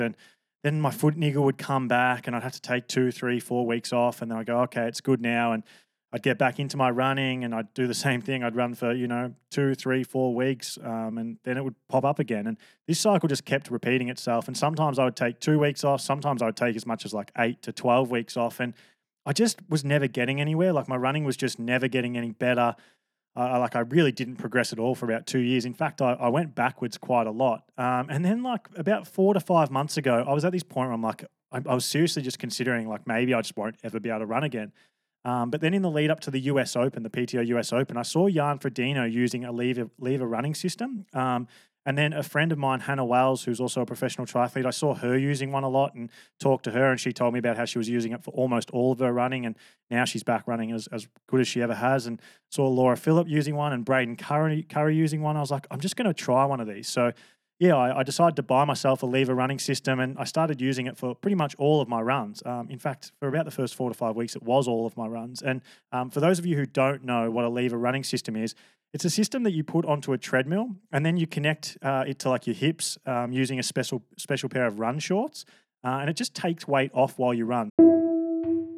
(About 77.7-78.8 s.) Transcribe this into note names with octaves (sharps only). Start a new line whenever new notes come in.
E4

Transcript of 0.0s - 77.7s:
and then my foot niggle would come back and I'd have to take two, three, four weeks off. And then I'd go, okay, it's good now. And I'd get back into my running and I'd do the same thing. I'd run for, you know, two, three, four weeks, um, and then it would pop up again. And this cycle just kept repeating itself. And sometimes I would take two weeks off, sometimes I would take as much as like eight to 12 weeks off. And I just was never getting anywhere. Like my running was just never getting any better. I- like I really didn't progress at all for about two years. In fact, I, I went backwards quite a lot. Um, and then like about four to five months ago, I was at this point where I'm like, I, I was seriously just considering like maybe I just won't ever be able to run again. Um, but then in the lead up to the US Open, the PTO US Open, I saw Jan Frodeno using a lever, lever running system. Um, and then a friend of mine, Hannah Wells, who's also a professional triathlete, I saw her using one a lot and talked to her, and she told me about how she was using it for almost all of her running, and now she's back running as, as good as she ever has. And saw Laura Philipp using one and Braden Currie, Currie using one. I was like, I'm just going to try one of these. So yeah, I, I, decided to buy myself a lever running system, and I started using it for pretty much all of my runs. Um, in fact, for about the first four to five weeks, it was all of my runs. And um, for those of you who don't know what a lever running system is, it's a system that you put onto a treadmill and then you connect uh, it to like your hips um, using a special special pair of run shorts, uh, and it just takes weight off while you run.